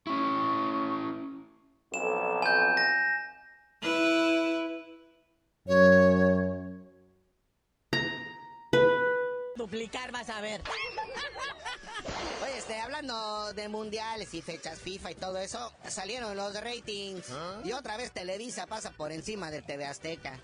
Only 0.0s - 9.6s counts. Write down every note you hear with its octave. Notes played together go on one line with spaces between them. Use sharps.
C#4 E4 C#6
B1 F2 E7
G#5 G6
A#6
E4 B4
F#2 C#5
A#5
B4